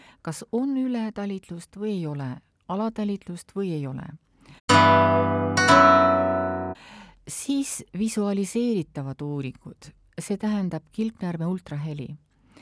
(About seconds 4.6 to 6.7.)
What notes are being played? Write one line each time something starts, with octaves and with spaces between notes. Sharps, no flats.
G2 E3 B3
F#4
F#2 F#3 E4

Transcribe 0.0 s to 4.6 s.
Kas on ületalitlust või ei ole, alatalitlust või ei ole.